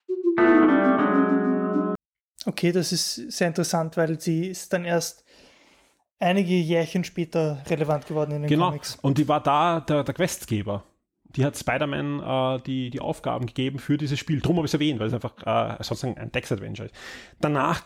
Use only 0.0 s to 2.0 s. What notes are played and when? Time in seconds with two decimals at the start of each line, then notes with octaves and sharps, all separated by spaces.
0.09 F#4
0.23 F4
0.38 A3 B3 F4
0.47 E4
0.54 D#4
0.63 G#3
0.68 G3 A3 C#4
0.84 C4
0.99 F#3 G#3 D4
1.13 C#4
1.29 C#4
1.44 C4
1.74 D4